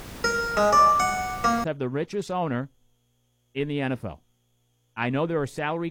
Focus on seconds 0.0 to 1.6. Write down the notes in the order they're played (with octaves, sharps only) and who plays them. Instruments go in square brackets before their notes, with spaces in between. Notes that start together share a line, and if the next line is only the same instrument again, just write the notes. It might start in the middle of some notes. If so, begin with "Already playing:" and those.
[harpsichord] A#4
G#3
D5
F#5
A#3